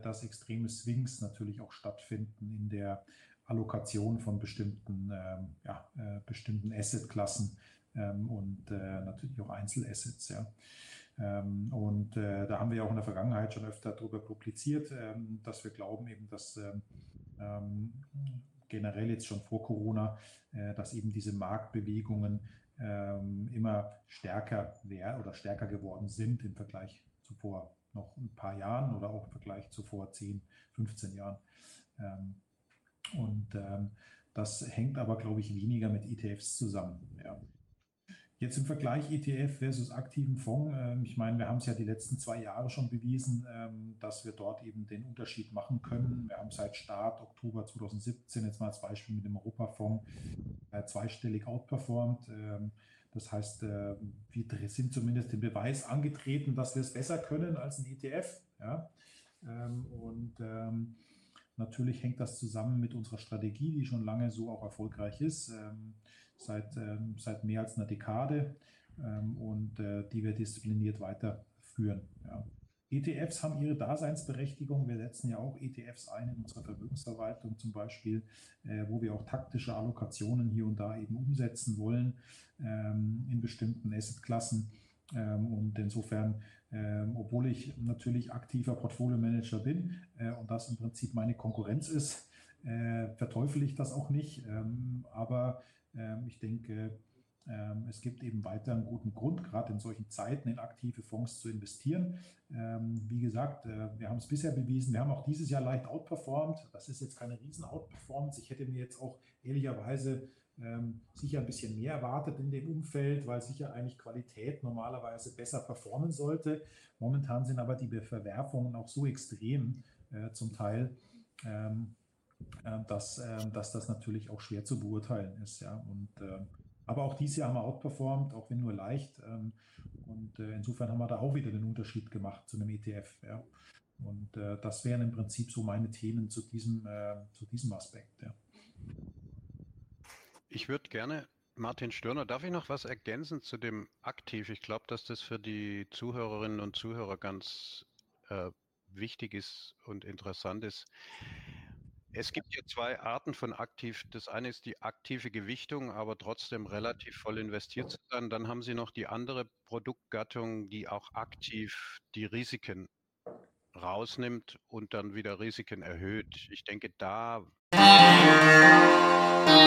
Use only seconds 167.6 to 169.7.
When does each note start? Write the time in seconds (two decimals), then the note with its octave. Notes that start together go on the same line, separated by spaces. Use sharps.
167.73 F3
167.77 G2 G3
167.99 F2 F3
168.09 D3
168.20 D#3
168.41 D#3
168.62 F2 F3
169.47 D#3 D#4